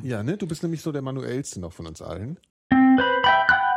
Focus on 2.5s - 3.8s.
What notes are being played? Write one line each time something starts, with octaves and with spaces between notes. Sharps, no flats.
C4
B4 C5 B5
E5 G5 B5
F#5 G5 B5 F#6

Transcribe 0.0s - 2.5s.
Ja, ne? Du bist nämlich so der manuellste noch von uns allen.